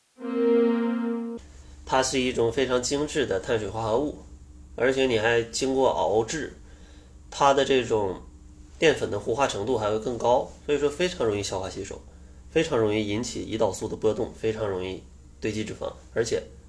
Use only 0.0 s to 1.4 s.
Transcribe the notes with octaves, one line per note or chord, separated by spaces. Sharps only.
A#3 C4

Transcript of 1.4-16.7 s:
它是一种非常精致的碳水化合物。而且你还经过熬制，它的这种淀粉的糊化程度还会更高，所以说非常容易消化吸收，非常容易引起胰岛素的波动，非常容易堆积脂肪，而且